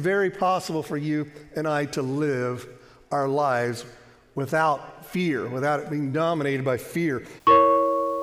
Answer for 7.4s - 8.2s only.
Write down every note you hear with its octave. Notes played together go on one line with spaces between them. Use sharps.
E4 A#4 C#5 C#6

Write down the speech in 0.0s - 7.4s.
very possible for you and I to live our lives without fear, without it being dominated by fear.